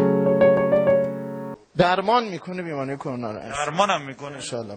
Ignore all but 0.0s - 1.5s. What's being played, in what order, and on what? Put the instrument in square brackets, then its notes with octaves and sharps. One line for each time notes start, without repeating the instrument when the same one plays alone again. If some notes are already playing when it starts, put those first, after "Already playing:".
Already playing: [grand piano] C#3 F#3 A3 C#4
[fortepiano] C#5
C#5
C#5
D5
C#5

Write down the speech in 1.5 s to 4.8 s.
درمان می‌کنه بیماری کرونا رو. درمان هم می‌کنه. انشالله.